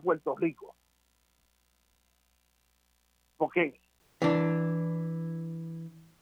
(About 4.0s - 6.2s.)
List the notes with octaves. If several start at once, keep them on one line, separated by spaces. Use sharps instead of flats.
E3 D4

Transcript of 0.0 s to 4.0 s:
Puerto Rico. Porque